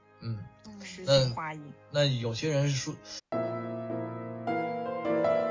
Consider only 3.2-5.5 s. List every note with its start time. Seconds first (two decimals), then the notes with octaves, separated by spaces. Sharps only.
3.32 A#2 F3 A#3 E4 E5
3.90 A#2 F3 A#3 E4
4.47 E3 A#3 E4 F5
4.86 C5
5.05 E3 A#3 E4 D5
5.24 E5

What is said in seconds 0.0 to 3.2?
嗯，嗯诗情画意。那有些人是说，